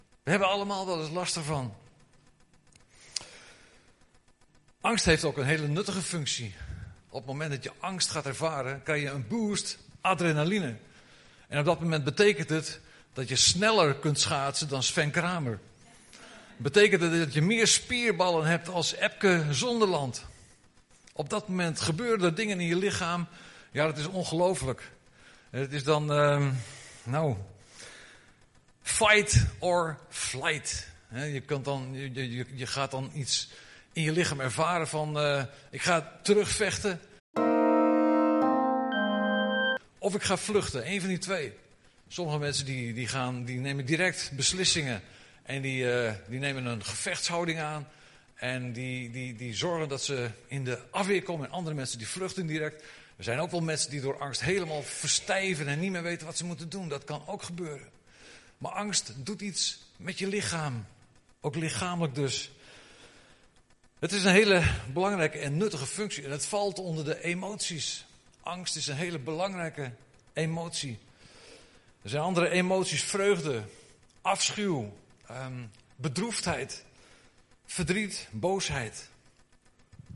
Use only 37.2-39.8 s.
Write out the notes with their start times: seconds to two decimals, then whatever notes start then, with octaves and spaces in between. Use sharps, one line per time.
37.36 A#3 D#4 C5 E5
38.42 C4
38.92 G#3 G6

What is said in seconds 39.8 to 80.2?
of ik ga vluchten. Eén van die twee. Sommige mensen die, die, gaan, die nemen direct beslissingen en die, uh, die nemen een gevechtshouding aan. En die, die, die zorgen dat ze in de afweer komen. En andere mensen die vluchten direct. Er zijn ook wel mensen die door angst helemaal verstijven en niet meer weten wat ze moeten doen. Dat kan ook gebeuren. Maar angst doet iets met je lichaam. Ook lichamelijk dus. Het is een hele belangrijke en nuttige functie en het valt onder de emoties. Angst is een hele belangrijke emotie. Er zijn andere emoties, vreugde, afschuw, um, bedroefdheid, verdriet, boosheid.